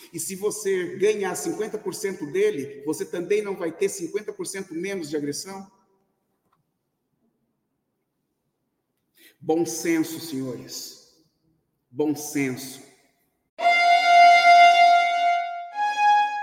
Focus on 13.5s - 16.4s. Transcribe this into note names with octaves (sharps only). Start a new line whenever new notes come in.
F5 F#5
G#5